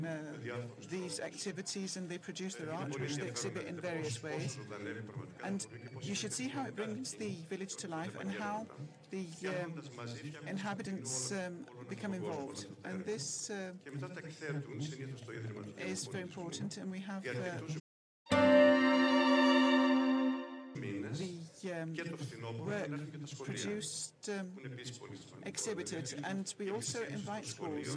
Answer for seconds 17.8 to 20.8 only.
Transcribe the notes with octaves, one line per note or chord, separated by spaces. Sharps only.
C4 D4 F4 D5 A#5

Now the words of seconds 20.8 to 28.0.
the um, work produced, um, exhibited, and we also invite schools,